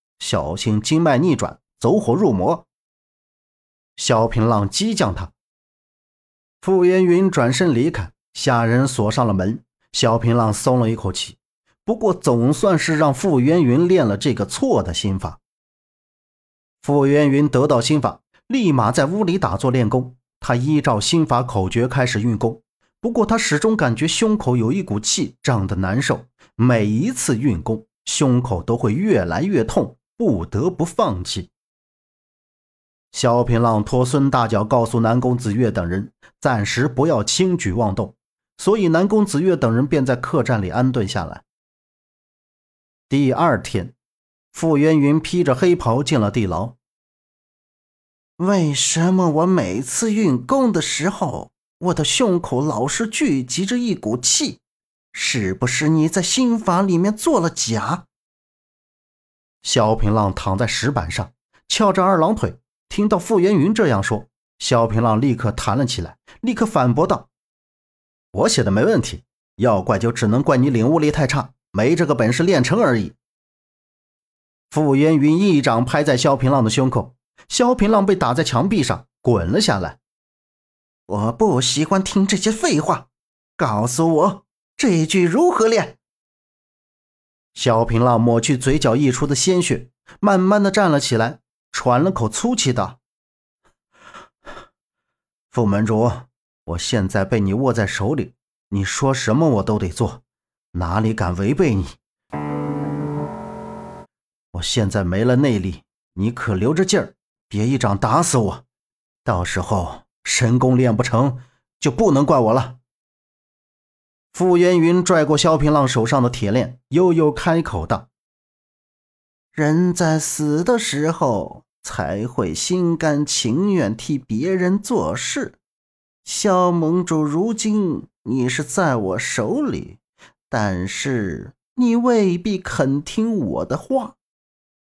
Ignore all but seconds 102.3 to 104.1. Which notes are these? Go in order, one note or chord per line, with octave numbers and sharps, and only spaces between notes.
D2 D3
B3
C#3
D2
F1
F1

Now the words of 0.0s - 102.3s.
小心经脉逆转，走火入魔。”萧平浪激将他。傅烟云转身离开，下人锁上了门。萧平浪松了一口气，不过总算是让傅渊云练了这个错的心法。傅渊云得到心法，立马在屋里打坐练功。他依照心法口诀开始运功，不过他始终感觉胸口有一股气胀得难受，每一次运功，胸口都会越来越痛，不得不放弃。萧平浪托孙大脚告诉南宫子月等人，暂时不要轻举妄动，所以南宫子月等人便在客栈里安顿下来。第二天。傅渊云披着黑袍进了地牢。为什么我每次运功的时候，我的胸口老是聚集着一股气？是不是你在心法里面做了假？萧平浪躺在石板上，翘着二郎腿。听到傅渊云这样说，萧平浪立刻弹了起来，立刻反驳道：“我写的没问题，要怪就只能怪你领悟力太差，没这个本事练成而已。”傅渊云一掌拍在萧平浪的胸口，萧平浪被打在墙壁上，滚了下来。我不喜欢听这些废话，告诉我这一句如何练？萧平浪抹去嘴角溢出的鲜血，慢慢的站了起来，喘了口粗气道：“副门主，我现在被你握在手里，你说什么我都得做，哪里敢违背你？